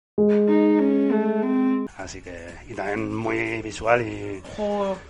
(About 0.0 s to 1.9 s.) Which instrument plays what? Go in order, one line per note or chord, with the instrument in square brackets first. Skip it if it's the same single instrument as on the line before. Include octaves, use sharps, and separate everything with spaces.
[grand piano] G#3
[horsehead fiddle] D#4
C#4
A3
C4